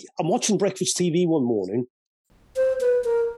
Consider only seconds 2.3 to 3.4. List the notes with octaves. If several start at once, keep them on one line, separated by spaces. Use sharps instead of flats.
C5
B4
A#4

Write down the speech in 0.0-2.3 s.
I'm watching breakfast TV one morning,